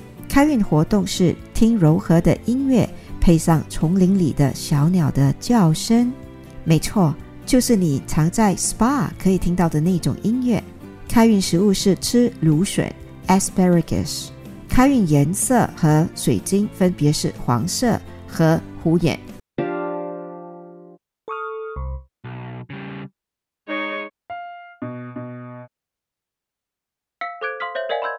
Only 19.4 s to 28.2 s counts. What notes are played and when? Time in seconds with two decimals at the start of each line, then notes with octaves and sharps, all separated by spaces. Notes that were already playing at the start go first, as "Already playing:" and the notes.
19.58 F3 D4 G4 F5
21.28 A4 C#6 D#6 F6
21.76 C2
22.24 B1
22.70 C#3 G3
23.68 G#3 D#4 C#5
24.30 F5
24.82 B2
25.16 B2
27.21 F5 E6 B6 C#7
27.41 A4 C5 D6 F#6 G#6 D7
27.60 F5 C6 D#6 F6 B6
27.75 C5 C#5 E5 G6 F#7
27.89 A#4 D5 D#5 F5 F#5 G#5
28.02 B5 C6 E6 G6 G#6